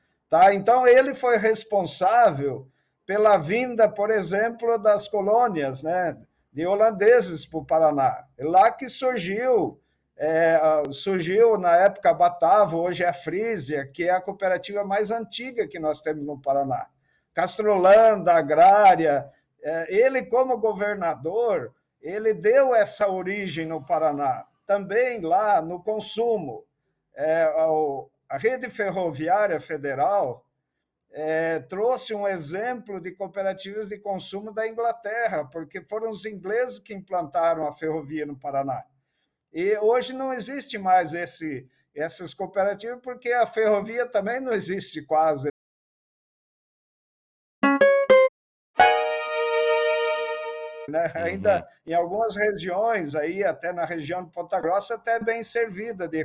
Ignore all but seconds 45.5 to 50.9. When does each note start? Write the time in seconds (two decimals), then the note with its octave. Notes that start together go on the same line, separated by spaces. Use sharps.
47.63 C#4
47.81 C#5
48.10 C5
48.80 A#4 D#5 F#5 G#5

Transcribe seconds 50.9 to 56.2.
né? Uhum. Ainda em algumas regiões, aí até na região de Ponta Grossa, até bem servida de